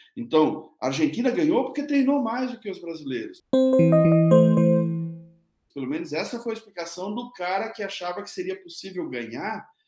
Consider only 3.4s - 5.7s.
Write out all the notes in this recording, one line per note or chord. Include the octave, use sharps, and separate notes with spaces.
C4 C5
C5
E3
D#5
E3
D#5
A3 C5
E3 C5